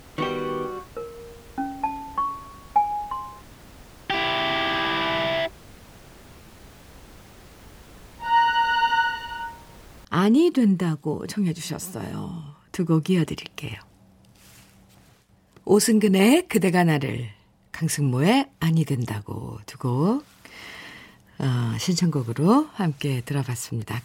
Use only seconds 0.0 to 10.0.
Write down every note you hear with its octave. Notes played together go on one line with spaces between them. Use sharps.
D#3 G3 B3 F#4 G4
A#4
C#4
A5
C#6
G#5
C6
E4 G4
A#5 F#6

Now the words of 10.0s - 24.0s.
아니 된다고 청해 주셨어요. 두 곡 이어드릴게요. 오승근의 그대가 나를, 강승모의 아니 된다고 두곡 어, 신청곡으로 함께 들어봤습니다.